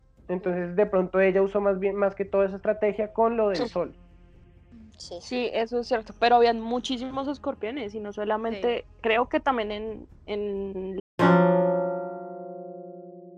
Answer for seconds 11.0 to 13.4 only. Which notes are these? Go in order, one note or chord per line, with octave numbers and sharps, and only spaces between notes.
F3 F#3 C#4 D4